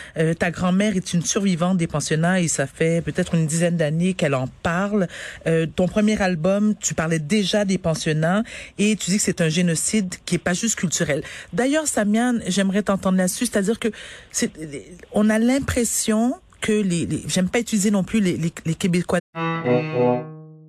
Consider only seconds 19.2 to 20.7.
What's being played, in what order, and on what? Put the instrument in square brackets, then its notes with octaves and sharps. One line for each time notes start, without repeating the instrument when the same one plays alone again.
[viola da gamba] E3
[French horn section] B2 [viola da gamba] D#3
[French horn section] B2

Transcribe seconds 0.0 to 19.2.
Euh, ta grand-mère est une survivante des pensionnats et ça fait peut-être une dizaine d'années qu'elle en parle. Euh, ton premier album, tu parlais déjà des pensionnats et tu dis que c'est un génocide qui est pas juste culturel. D'ailleurs, Samian, j'aimerais t'entendre là-dessus, c'est-à-dire que on a l'impression que les, les- j'aime pas utiliser non plus les, les, les Québécois